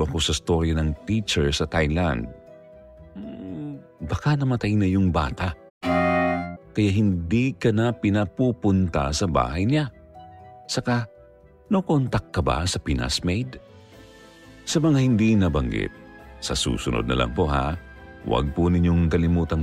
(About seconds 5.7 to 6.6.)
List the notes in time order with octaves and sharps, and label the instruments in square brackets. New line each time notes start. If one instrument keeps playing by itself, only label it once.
[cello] F2 F5 [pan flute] C4 [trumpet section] F#4 D#5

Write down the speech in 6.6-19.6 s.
kaya hindi ka na pinapupunta sa bahay niya. Saka, no contact ka ba sa Pinas Maid? Sa mga hindi nabanggit, sa susunod na lang po ha, huwag po ninyong kalimutang